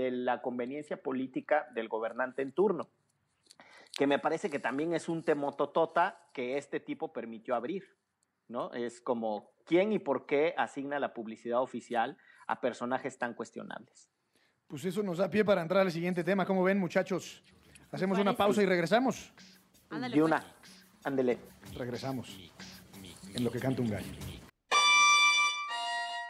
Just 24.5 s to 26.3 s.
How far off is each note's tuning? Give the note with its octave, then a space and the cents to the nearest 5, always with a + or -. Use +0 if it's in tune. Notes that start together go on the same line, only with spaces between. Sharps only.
B5 +0 D6 +0
F5 +0 A#5 +35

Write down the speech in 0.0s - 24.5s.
de la conveniencia política del gobernante en turno, que me parece que también es un temototota que este tipo permitió abrir, ¿no? Es como quién y por qué asigna la publicidad oficial a personajes tan cuestionables. Pues eso nos da pie para entrar al siguiente tema. ¿Cómo ven, muchachos? Hacemos una pausa y regresamos. Ándale, y una, pues. ándele. Regresamos. En lo que canta un gallo.